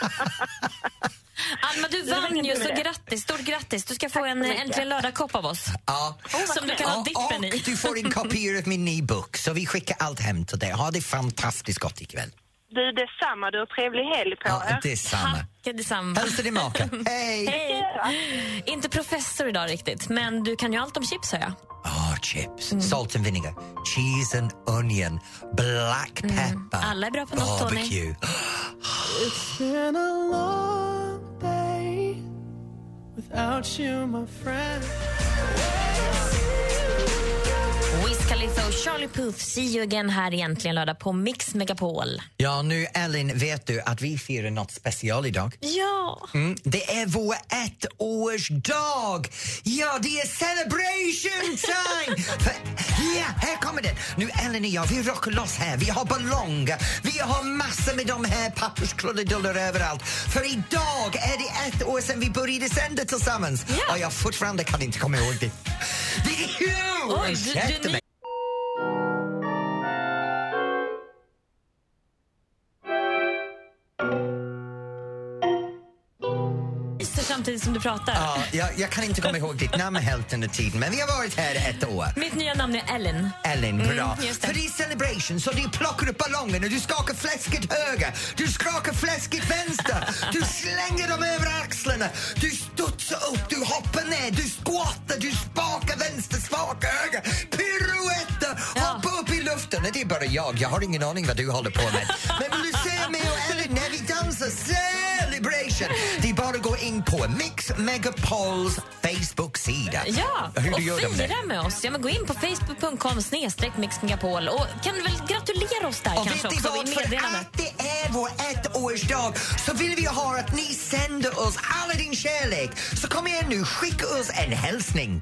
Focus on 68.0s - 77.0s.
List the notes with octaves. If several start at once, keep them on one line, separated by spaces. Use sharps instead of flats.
B4 A#5
B2 D#3 G3 A#4
C3 A4 D5 A#5 A#6
A2 A#3 F5 F#5 A5
G5 F6
C#4 F#4 A4 B4 C5
F4 G4 C#5 E5 G5
B2 D5 C#6 F6
C4
F4 A#5 C6
B2 D#3 G4 B4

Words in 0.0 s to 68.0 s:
Alma, du Det var vann ju, så det. grattis. Stort grattis. Du ska få en. Äntligen lördag-kopp av oss. ja. Som du kan ha dippen och i. du får en kopia av min e-book så vi skickar allt hem till dig. Ha det fantastiskt gott ikväll. Du, detsamma. Du har trevlig helg på Ja, er. detsamma. Tack detsamma. Hälsa din make. Hej! Hej! Inte professor idag riktigt, men du kan ju allt om chips hör jag. Ah, chips, salt and vinegar, cheese and onion, black pepper, Alla är bra på något, Tony. barbecue. Och Charlie Puth, See you again här egentligen lördag på Mix Megapol. Ja, nu Ellen, vet du att vi firar något special idag? Ja! Mm, det är vår ettårsdag! Ja, det är celebration time! För, ja, här kommer det! Nu Ellen och jag, vi rockar loss här. Vi har ballonger, vi har massor med de här papperskrulleduller överallt. För idag är det ett år sedan vi började sända tillsammans. Ja. Och jag fortfarande kan inte komma ihåg det. Det är huge! Oj, du, du mig.